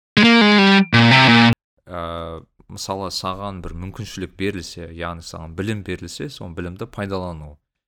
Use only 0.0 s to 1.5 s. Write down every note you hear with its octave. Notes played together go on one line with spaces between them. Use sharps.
G#3
A#3
G#3
G3
A#2
C3
A#2